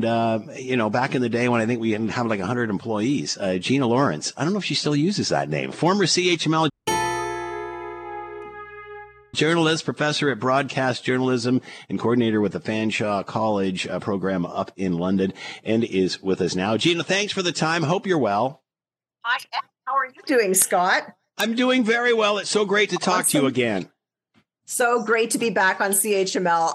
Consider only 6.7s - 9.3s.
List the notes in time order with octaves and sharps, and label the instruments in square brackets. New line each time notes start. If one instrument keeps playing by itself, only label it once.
[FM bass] B1 [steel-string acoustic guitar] F4 B4 [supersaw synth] G#4 [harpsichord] A4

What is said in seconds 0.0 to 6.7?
uh, you know, back in the day when I think we had like 100 employees, uh, Gina Lawrence, I don't know if she still uses that name, former CHML